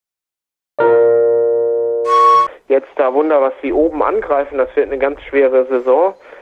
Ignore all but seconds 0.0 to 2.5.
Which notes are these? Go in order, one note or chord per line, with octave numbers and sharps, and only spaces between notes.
F4 A#4 D5
C#6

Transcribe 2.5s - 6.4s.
jetzt da Wunder, was sie oben angreifen. Das wird eine ganz schwere Saison.